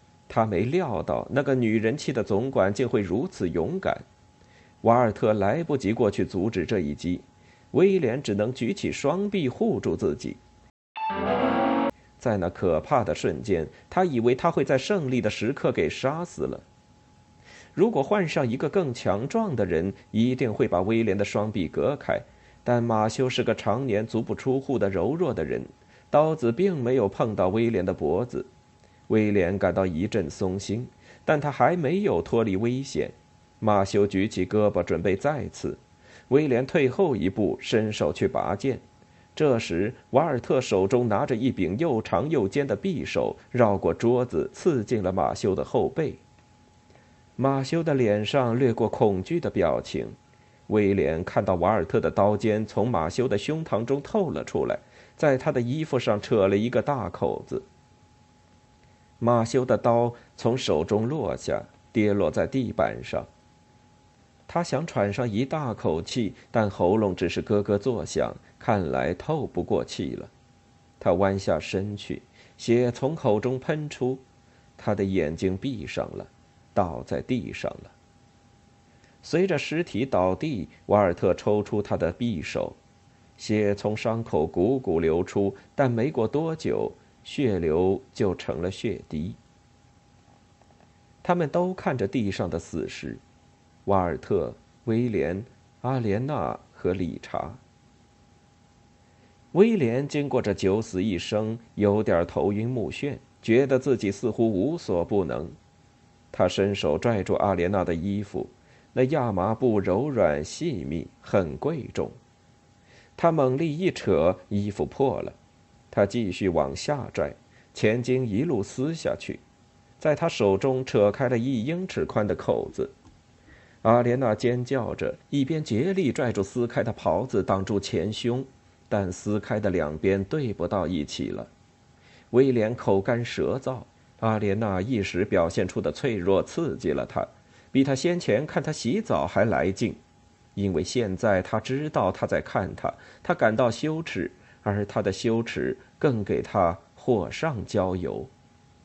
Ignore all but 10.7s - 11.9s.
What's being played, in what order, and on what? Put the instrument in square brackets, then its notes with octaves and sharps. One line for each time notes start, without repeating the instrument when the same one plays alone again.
[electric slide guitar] A5
[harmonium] F2 [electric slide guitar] G3
[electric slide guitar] B2 F3 G#4 [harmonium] B3 E5 G#5
[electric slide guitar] A#3 E4 [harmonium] C4 C#5
[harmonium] C#4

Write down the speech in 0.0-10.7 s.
他没料到那个女人气的总管竟会如此勇敢，瓦尔特来不及过去阻止这一击，威廉只能举起双臂护住自己。